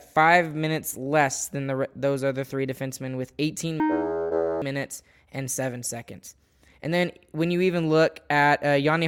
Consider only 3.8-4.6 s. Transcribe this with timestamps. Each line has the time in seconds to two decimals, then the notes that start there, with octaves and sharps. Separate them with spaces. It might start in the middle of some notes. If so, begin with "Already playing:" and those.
Already playing: D#4
3.90 E2
4.30 E2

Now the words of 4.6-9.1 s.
minutes and 7 seconds. And then when you even look at uh, Jani